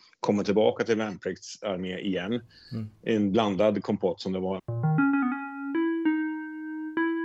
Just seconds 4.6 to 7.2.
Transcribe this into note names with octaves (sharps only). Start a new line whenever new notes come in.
A#2
D#3
C#4
C#4
B3
C#4
E4
D#4
E4